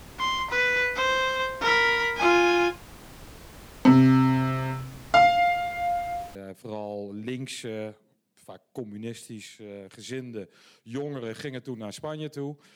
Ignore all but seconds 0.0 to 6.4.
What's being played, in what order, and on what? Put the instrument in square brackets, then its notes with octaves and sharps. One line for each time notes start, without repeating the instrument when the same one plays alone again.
[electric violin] C6
B4
C5
A#4 B5
F4 G#5
[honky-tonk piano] C3
F5